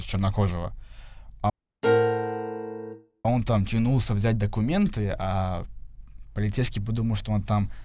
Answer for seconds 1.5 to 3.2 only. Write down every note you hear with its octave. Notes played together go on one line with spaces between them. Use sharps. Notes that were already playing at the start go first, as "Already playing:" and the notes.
A2 A#4 C5 F#5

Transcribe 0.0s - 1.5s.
есть чернокожего, а